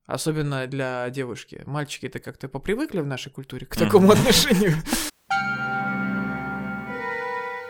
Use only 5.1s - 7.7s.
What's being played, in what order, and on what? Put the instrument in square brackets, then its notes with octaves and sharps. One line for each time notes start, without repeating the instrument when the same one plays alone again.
[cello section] D2 C3 G3 [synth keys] G5 F6 C#7
[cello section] A#4 B4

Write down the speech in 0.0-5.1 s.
Особенно для девушки. Мальчики это как-то попривыкли в нашей культуре к такому отношению.